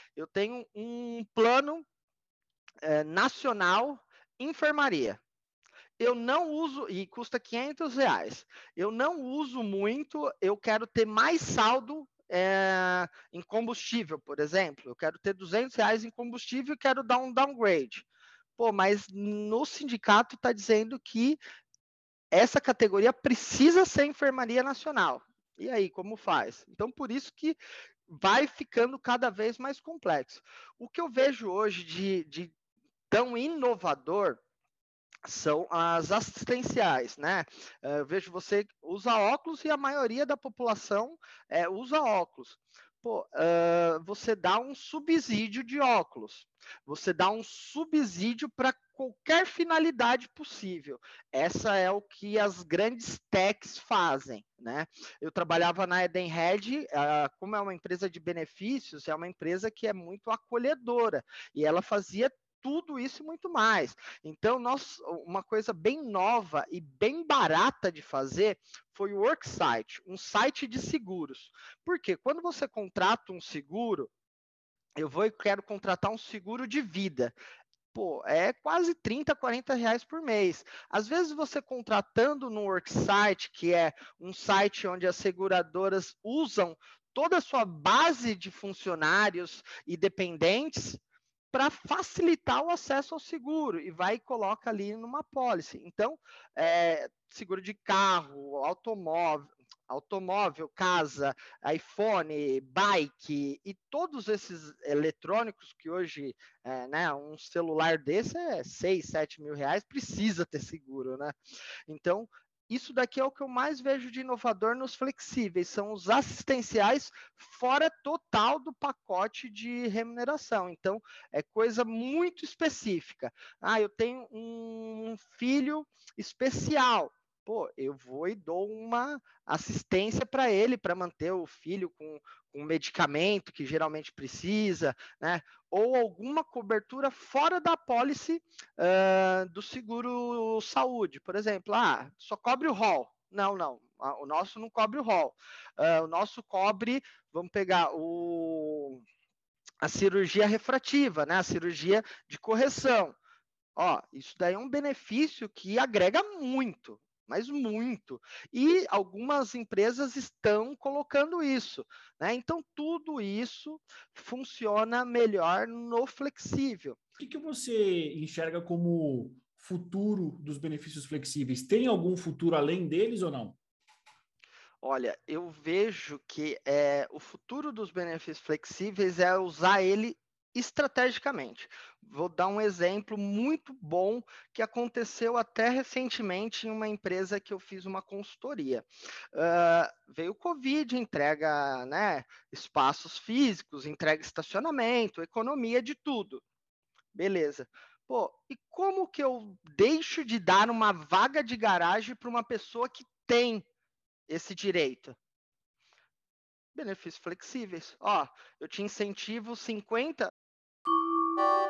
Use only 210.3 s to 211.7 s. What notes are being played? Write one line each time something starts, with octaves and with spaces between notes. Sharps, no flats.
E4 C#6 D6
F#4 G4 D5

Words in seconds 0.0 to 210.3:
eu tenho um plano é, nacional enfermaria. Eu não uso, e custa 500 reais. Eu não uso muito, eu quero ter mais saldo é, em combustível, por exemplo. Eu quero ter 200 reais em combustível e quero dar um downgrade. Pô, mas no sindicato está dizendo que essa categoria precisa ser enfermaria nacional. E aí, como faz? Então, por isso que vai ficando cada vez mais complexo. O que eu vejo hoje de, de tão inovador são as assistenciais, né? Eh, eu vejo você usa óculos e a maioria da população é, usa óculos. Pô, uh, você dá um subsídio de óculos, você dá um subsídio para qualquer finalidade possível. Essa é o que as grandes techs fazem, né? Eu trabalhava na Edenred, uh, como é uma empresa de benefícios, é uma empresa que é muito acolhedora e ela fazia tudo isso e muito mais. Então, nós, uma coisa bem nova e bem barata de fazer foi o Worksite, um site de seguros. Porque quando você contrata um seguro, eu vou e quero contratar um seguro de vida. Pô, é quase 30, 40 reais por mês. Às vezes você contratando no Worksite, que é um site onde as seguradoras usam toda a sua base de funcionários e dependentes, para facilitar o acesso ao seguro e vai e coloca ali numa pólice. Então, é, seguro de carro, automóvel, automóvel, casa, iPhone, bike e todos esses eletrônicos que hoje, é, né, um celular desse é 6, 7 mil reais, precisa ter seguro, né? Então, isso daqui é o que eu mais vejo de inovador nos flexíveis, são os assistenciais fora total do pacote de remuneração. Então, é coisa muito específica. Ah, eu tenho um filho especial pô, eu vou e dou uma assistência para ele para manter o filho com um medicamento que geralmente precisa, né? Ou alguma cobertura fora da pólice uh, do seguro saúde, por exemplo, ah, só cobre o rol. Não, não, o nosso não cobre o rol. Uh, o nosso cobre, vamos pegar o a cirurgia refrativa, né? A cirurgia de correção. Ó, isso daí é um benefício que agrega muito, mas muito. E algumas empresas estão colocando isso. Né? Então, tudo isso funciona melhor no flexível. O que, que você enxerga como futuro dos benefícios flexíveis? Tem algum futuro além deles ou não? Olha, eu vejo que é, o futuro dos benefícios flexíveis é usar ele estrategicamente. Vou dar um exemplo muito bom que aconteceu até recentemente em uma empresa que eu fiz uma consultoria. Uh, veio o Covid, entrega né, espaços físicos, entrega estacionamento, economia de tudo. Beleza. Pô, e como que eu deixo de dar uma vaga de garagem para uma pessoa que tem esse direito? Benefícios flexíveis. Ó, eu te incentivo 50,